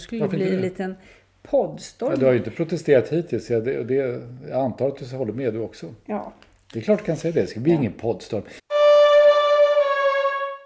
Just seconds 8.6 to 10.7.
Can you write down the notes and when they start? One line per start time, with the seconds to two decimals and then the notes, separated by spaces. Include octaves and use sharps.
8.72 D5
9.27 D5
9.81 C#5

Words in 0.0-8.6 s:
skulle det Varför bli inte en det? liten poddstorm. Ja, du har ju inte protesterat hittills. Jag, det, det, jag antar att du håller med du också. Ja. Det är klart du kan säga det. Det ska bli ingen poddstorm.